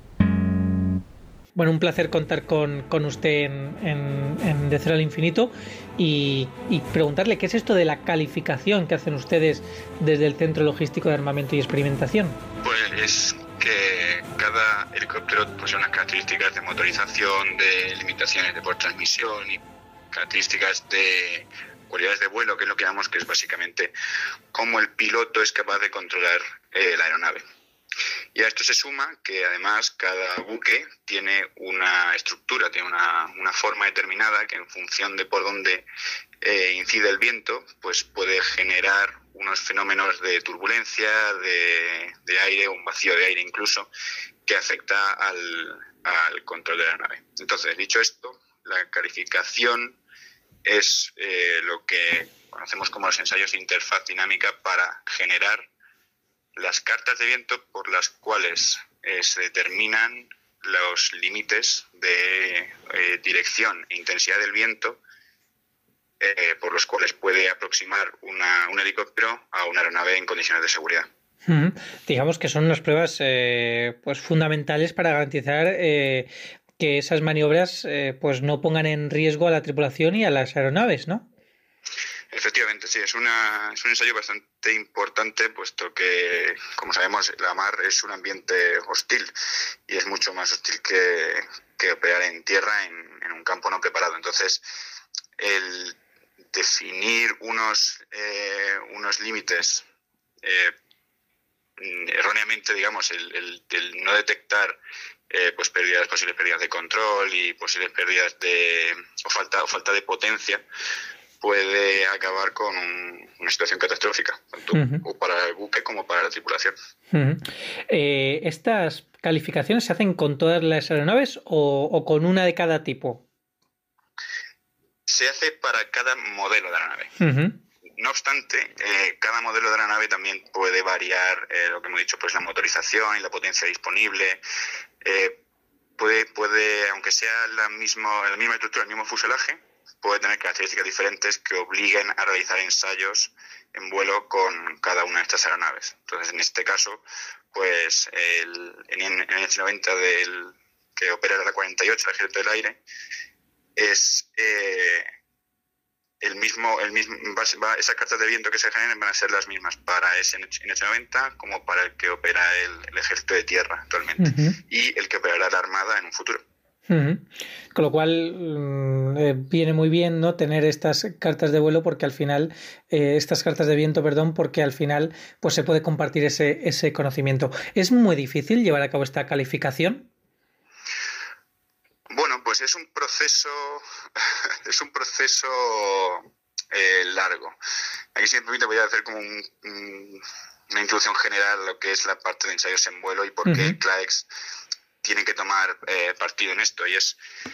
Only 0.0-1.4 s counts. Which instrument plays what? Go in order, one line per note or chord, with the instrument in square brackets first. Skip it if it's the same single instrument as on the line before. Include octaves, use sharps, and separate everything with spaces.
[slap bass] F#2 G#3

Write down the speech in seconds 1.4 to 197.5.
Bueno, un placer contar con, usted en, en, De Cero al Infinito y, y, preguntarle qué es esto de la calificación que hacen ustedes desde el Centro Logístico de Armamento y Experimentación. Pues que cada helicóptero posee unas características de motorización, de limitaciones de por transmisión y características de cualidades de vuelo, que es lo que llamamos que es básicamente cómo el piloto es capaz de controlar eh, la aeronave. Y a esto se suma que además cada buque tiene una estructura, tiene una, una forma determinada que en función de por dónde eh, incide el viento, pues puede generar unos fenómenos de turbulencia, de, de, aire, un vacío de aire incluso, que afecta al, al, control de la nave. Entonces, dicho esto, la calificación es eh, lo que conocemos como los ensayos de interfaz dinámica para generar las cartas de viento por las cuales eh, se determinan los límites de eh, dirección e intensidad del viento eh, por los cuales puede aproximar un helicóptero a una aeronave en condiciones de seguridad. Digamos que son unas pruebas eh, pues fundamentales para garantizar eh, que esas maniobras pues no pongan en riesgo a la tripulación y a las aeronaves, ¿no? Efectivamente, sí, es, una, es un ensayo bastante importante, puesto que, como sabemos, la mar es un ambiente hostil y es mucho más hostil que, que operar en tierra en, en un campo no preparado. Entonces, el definir unos, eh, unos límites eh, erróneamente, digamos, el, no detectar eh, pues pérdidas, posibles pérdidas de control y posibles pérdidas de o falta o falta de potencia puede acabar con una situación catastrófica, tanto para el buque como para la tripulación. ¿Estas calificaciones se hacen con todas las aeronaves o con una de cada tipo? se hace para cada modelo de la nave. No obstante, eh, cada modelo de la nave también puede variar eh, lo que hemos dicho, pues la motorización y la potencia disponible. Eh, puede, puede, aunque sea la, mismo, la misma estructura, el mismo fuselaje, puede tener características diferentes que obliguen a realizar ensayos en vuelo con cada una de estas aeronaves. Entonces, en este caso, pues el, en, el 90 del que opera la 48, el ejército del aire, es eh, el mismo, el mismo va, esas cartas de viento que se generen van a ser las mismas para ese NH90 como para el que opera el, ejército de tierra actualmente y el que operará la armada en un futuro. Con lo cual mm, eh, viene muy bien no tener estas cartas de vuelo porque al final eh, estas cartas de viento, perdón, porque al final pues se puede compartir ese, ese conocimiento. Es muy difícil llevar a cabo esta calificación. Bueno, pues es un proceso, es un proceso eh, largo. Aquí simplemente voy a hacer como una introducción general a lo que es la parte de ensayos en vuelo y por qué CLAEX tiene que tomar eh, partido en esto. Y es